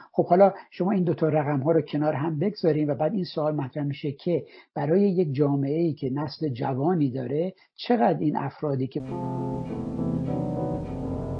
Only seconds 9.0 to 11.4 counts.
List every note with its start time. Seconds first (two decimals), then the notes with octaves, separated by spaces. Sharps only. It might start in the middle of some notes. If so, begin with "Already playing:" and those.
Already playing: C3
9.08 F3 G#3
9.23 C3
9.37 F3 G#3
9.53 E1
9.68 E2 C3 E3 A3
9.83 E1
9.98 E2 C3 E3 A3
10.13 C3
10.27 D#3 F#3 B3 D4
10.42 C3
10.57 D#3 F#3 B3 D4
10.73 F#1
10.87 F2 C3
11.02 F#1
11.17 C3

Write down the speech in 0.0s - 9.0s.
خب حالا شما این دوتا رقم ها رو کنار هم بگذاریم و بعد این سوال مطرح میشه که برای یک جامعه ای که نسل جوانی داره چقدر این افرادی که